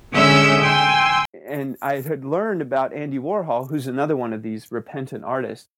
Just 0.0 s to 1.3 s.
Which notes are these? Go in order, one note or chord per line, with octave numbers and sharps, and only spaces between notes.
D3 G#3 C#4 E5 E6 G6
G5 G#5 C6 E6